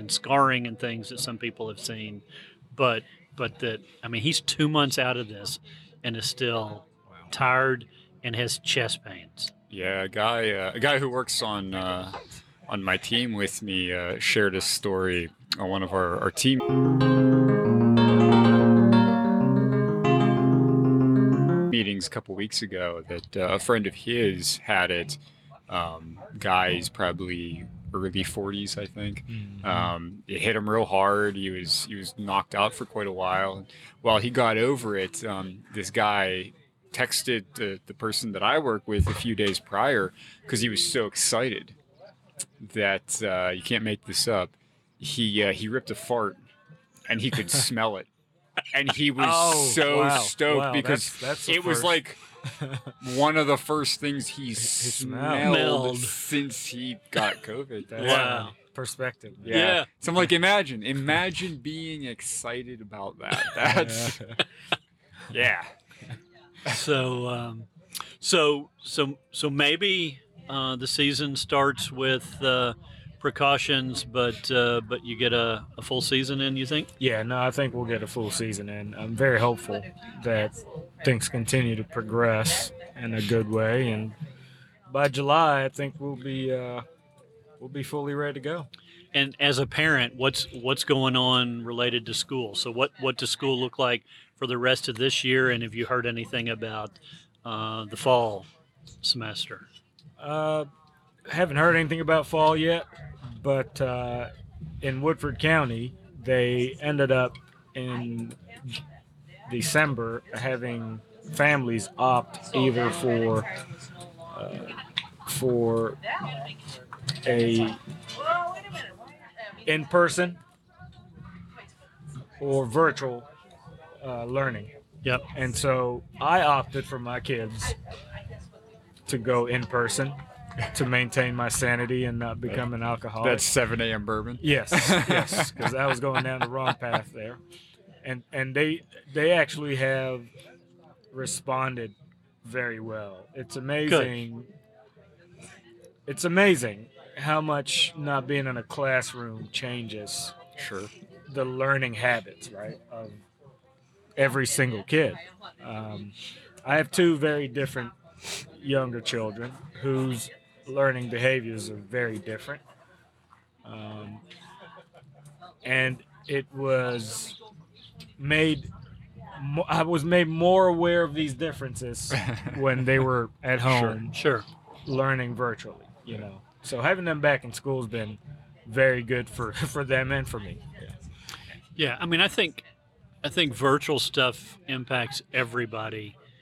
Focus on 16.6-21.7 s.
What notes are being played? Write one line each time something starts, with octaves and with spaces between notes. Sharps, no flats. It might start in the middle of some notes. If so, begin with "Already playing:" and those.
Already playing: F4 G#4
C3
D#3
C3 G#4 C5
C3
D#3
G#3
A#2
A#2
G#3 A#4 C#5
G#4 C5
A#2
F4 G#4
A#2 G4 A#4
A#2 G#4 C5
A#2
G3
A#3 A#4 C#5
A#3
G3
C3
G#3
G#3
D#3
C3 F4 G#4
G#3 F4 G#4
C3
D#3
C3
C3
C3
G#3
C#3 F4
F3